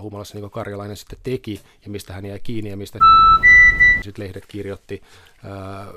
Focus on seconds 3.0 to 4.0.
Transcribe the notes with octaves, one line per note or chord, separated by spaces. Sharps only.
E6
B6
B6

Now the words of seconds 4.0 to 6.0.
sitten lehdet kirjoitti,